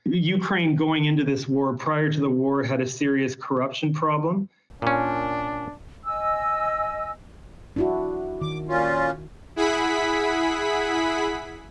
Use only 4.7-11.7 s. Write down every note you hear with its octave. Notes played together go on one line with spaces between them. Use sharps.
A#2 C#4 D4
D#5 G#5 E6
D4 E4 F#4
D#3 D6
A#2 C#4 F4
E4 G#4 F#5 B5 B6